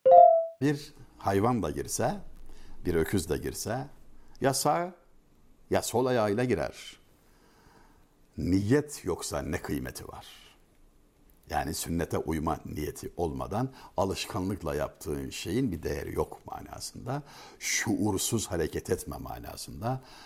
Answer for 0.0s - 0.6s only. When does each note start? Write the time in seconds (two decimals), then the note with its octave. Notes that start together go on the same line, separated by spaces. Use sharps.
0.06 C5
0.11 F5
0.17 E5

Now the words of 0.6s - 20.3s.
bir hayvan da girse, bir öküz de girse ya sağ ya sol ayağıyla girer. Niyet yoksa ne kıymeti var? Yani sünnete uyma niyeti olmadan alışkanlıkla yaptığın şeyin bir değeri yok manasında. Şuursuz hareket etme manasında.